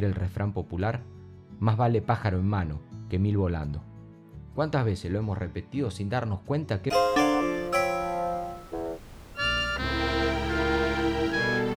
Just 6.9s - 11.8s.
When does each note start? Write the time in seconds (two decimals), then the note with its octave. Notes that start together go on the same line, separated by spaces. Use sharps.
6.91 D#4 G#4 C5 F5
7.16 D4 A4 A#4 C5 D5 F5 F#5
7.41 F3
7.73 C#5 G5 B5 E6
8.72 E2
9.38 A#1 D5 F6
9.78 C#2 A2 C4 E4 A#4 G5
10.50 F4
11.33 B2 G3 A4 G#5